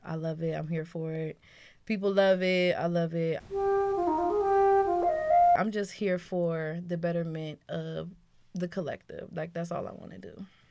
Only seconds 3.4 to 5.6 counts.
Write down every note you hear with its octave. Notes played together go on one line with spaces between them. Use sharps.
G4
F4
D#4
F4
G#4
G4
F4
F5
D#5
F5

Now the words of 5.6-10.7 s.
I'm just here for the betterment of the collective. Like that's all I want to do.